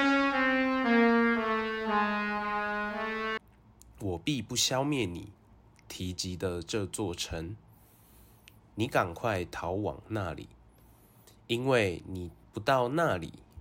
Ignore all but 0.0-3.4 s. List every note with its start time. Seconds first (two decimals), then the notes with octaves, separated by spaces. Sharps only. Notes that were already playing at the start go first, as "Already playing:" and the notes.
Already playing: C#4
0.32 C4
0.84 A#3
1.36 A3
1.87 G#3
2.39 G#3
2.91 A3